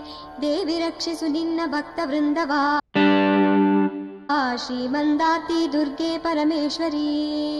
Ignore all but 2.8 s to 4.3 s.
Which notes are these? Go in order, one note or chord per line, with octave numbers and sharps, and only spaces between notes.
G3 D4